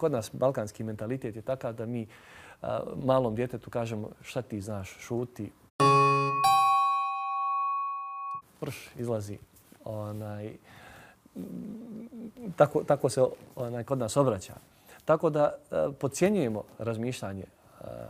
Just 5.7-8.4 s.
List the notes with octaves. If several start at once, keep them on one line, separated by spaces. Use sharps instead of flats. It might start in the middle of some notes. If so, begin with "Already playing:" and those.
C#3 C#6
G5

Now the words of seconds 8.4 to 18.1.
prš, izlazi. Onaj, tako, tako se onaj, kod nas obraća. Tako da e, pocijenjujemo razmišljanje e,